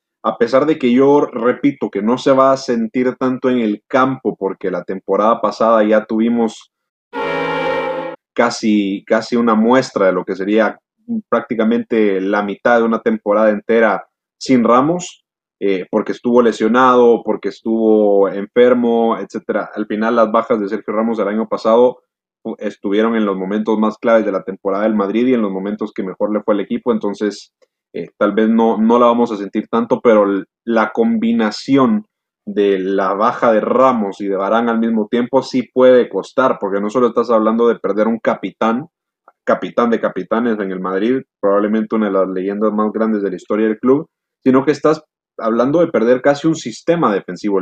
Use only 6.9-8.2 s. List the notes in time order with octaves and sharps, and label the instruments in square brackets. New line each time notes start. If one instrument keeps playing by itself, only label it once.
[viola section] E3 C4 C#4 [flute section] G#4 C5 A5 [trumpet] A#4